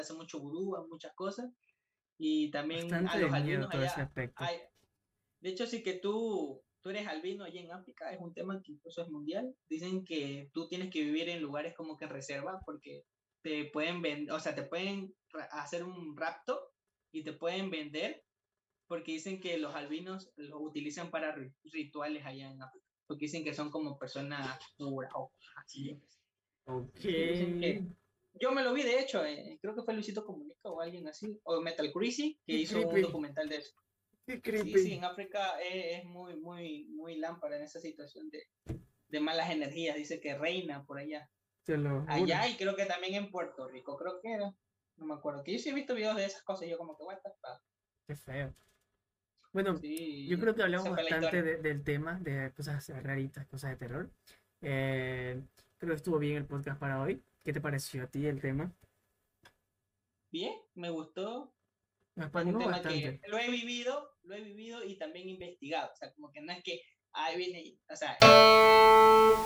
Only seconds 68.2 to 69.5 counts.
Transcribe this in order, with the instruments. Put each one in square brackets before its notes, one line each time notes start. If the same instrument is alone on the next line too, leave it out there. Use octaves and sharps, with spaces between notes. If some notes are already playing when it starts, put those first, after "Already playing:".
[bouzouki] A3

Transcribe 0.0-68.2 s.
hace mucho vudú, hay muchas cosas. Y también Bastante a los albinos allá, aspecto. hay- de hecho, sí que tú, tú eres albino allá en África, es un tema que incluso es mundial. Dicen que tú tienes que vivir en lugares como que reserva porque te pueden vender, o sea, te pueden hacer un rapto y te pueden vender porque dicen que los albinos los utilizan para ri- rituales allá en África. Porque dicen que son como personas o cosas así. yo qué sé. Ok. dicen que- Yo me lo vi, de hecho, eh, creo que fue Luisito Comunica o alguien así, o Metal Crazy, que hizo un documental de eso. Qué Sí, creepy. sí, en África es, es muy, muy, muy lámpara en esa situación de, de malas energías. Dice que reina por allá. Allá y creo que también en Puerto Rico, creo que era. No me acuerdo. Que yo sí he visto videos de esas cosas y yo como que, what the fuck. Qué feo. Bueno, Sí, yo creo que hablamos bastante de- del tema, de cosas raritas, cosas de terror. Eh, creo que estuvo bien el podcast para hoy. ¿Qué te pareció a ti el tema? Bien, me gustó. Me un apagó tema bastante. que lo he vivido, lo he vivido y también investigado. O sea, como que no es que ahí viene, o sea,